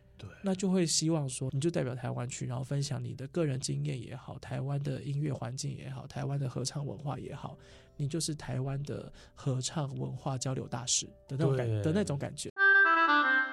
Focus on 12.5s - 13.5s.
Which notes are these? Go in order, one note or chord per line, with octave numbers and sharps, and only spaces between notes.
G4
G4
E4
E4
D4
C4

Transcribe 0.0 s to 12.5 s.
对，那就会希望说，你就代表台湾去，然后分享你的个人经验也好，台湾的音乐环境也好，台湾的合唱文化也好，你就是台湾的合唱文化交流大使的那种感的那种感觉。